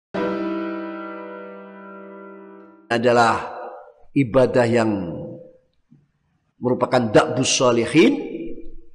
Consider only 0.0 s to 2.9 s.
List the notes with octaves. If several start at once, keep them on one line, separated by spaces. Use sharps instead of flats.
G3 D#4 E4 B4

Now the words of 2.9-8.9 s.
adalah ibadah yang merupakan dakbus salihin